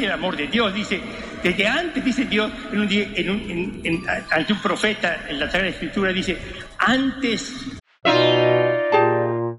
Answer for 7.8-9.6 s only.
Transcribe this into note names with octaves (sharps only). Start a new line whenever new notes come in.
B2 D#4 F4 D5 E5
A#2 G4 G#4 A5